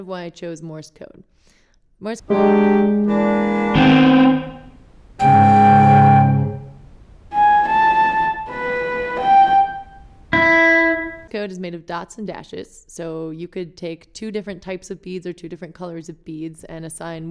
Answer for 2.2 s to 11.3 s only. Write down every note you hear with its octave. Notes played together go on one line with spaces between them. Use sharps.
F#3 G#3 D4 G4
E3 A#3 D4
D#3 B3 C4
G#2 C#3 G5
G#5
A5
B4
G5
E4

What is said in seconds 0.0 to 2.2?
of why I chose Morse code. Morse